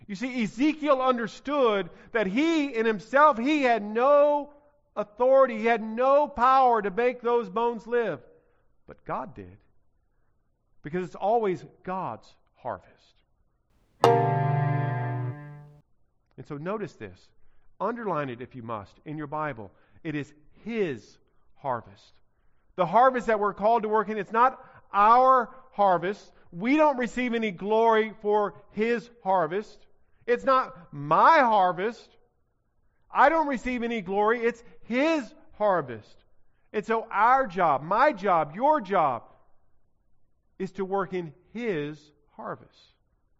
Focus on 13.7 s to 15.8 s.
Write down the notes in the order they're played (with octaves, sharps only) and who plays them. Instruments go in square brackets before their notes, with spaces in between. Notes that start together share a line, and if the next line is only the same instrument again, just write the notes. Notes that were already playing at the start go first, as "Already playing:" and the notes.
[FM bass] B2 [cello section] D3 [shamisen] G3 A#3 [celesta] F5 A5